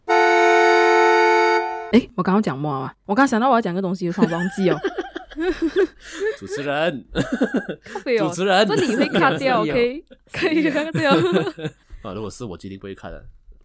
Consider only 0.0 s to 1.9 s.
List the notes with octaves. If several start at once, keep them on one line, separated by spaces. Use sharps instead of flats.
F4 A4 F#5 A#5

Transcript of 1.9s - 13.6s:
诶，我刚刚讲么啊？我刚想到我要讲个东西，我突然忘记哦。主持人，主持人这里会卡掉 是有，OK，可以卡掉。啊，如果是我，绝对不会看的。